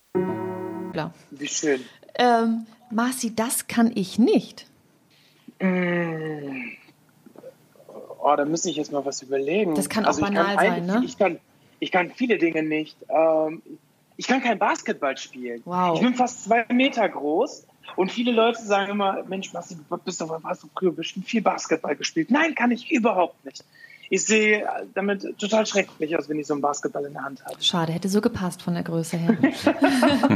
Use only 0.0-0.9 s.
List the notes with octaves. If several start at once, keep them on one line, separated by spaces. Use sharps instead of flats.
F#3
A2